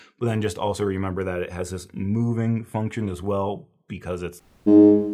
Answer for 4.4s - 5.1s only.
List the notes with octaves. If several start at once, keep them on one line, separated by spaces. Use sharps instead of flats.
G#2